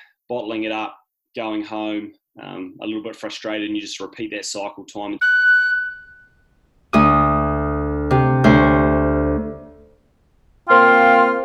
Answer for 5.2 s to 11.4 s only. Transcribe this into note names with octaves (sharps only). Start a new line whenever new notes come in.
F#6
D2 D#6
C3
D2 C5 C#5
A#3 C4 F4 G5 C6 F6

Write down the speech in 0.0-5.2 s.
bottling it up, going home, um, a little bit frustrated, and you just repeat that cycle time and